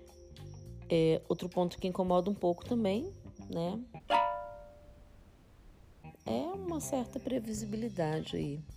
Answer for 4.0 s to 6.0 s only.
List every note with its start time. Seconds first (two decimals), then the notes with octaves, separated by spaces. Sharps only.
4.10 D5 F5 G#5 A#5 B5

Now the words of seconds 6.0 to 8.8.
é uma certa previsibilidade aí